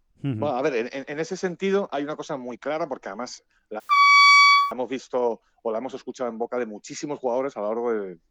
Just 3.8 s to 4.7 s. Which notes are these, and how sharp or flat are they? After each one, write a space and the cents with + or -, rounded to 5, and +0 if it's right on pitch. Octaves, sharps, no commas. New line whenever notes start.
C#6 +45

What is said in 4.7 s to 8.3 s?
hemos visto o la hemos escuchado en boca de muchísimos jugadores a lo largo de